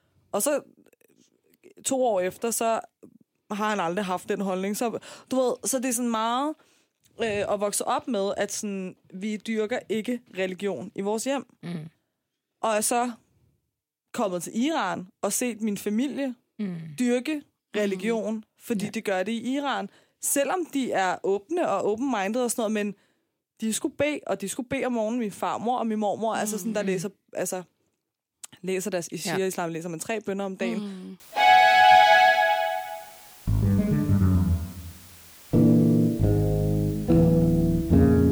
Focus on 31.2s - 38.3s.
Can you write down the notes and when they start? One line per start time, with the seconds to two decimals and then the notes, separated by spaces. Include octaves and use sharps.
31.36 E5 F#5 G#5
33.47 G#1
33.62 G2
33.78 G#3
33.91 D3
34.09 G2
34.21 F#2
34.35 E2
35.53 A#2 D3 E3
36.19 G#1 G#2
37.08 D1 C#2 E3 B3
37.90 F2 A#2 C#3 G#3